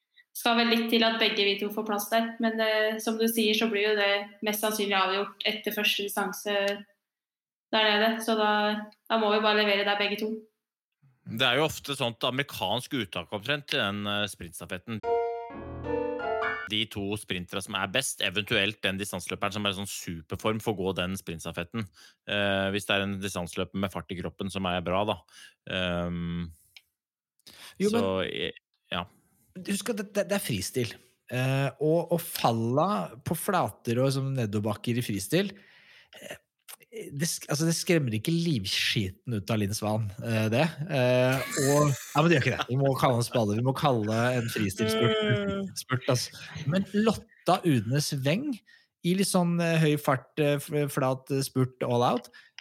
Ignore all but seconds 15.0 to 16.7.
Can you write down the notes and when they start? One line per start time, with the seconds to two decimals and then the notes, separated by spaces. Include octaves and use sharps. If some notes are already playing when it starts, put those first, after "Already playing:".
15.03 A#4 F5
15.50 E1 C#4
15.84 B3 D4 A#4
16.19 A4 E5 F5 G#5 F6
16.42 D6 F6 F#6 G#6 A6 C#7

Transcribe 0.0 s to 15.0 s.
skal vel litt til at begge vi to får plass der. Men eh, som du sier, så blir jo det mest sannsynlig avgjort etter første distanse der nede. Så da, da må vi bare levere der begge to. Det er jo ofte sånt amerikansk uttak omtrent til den eh, sprintstafetten.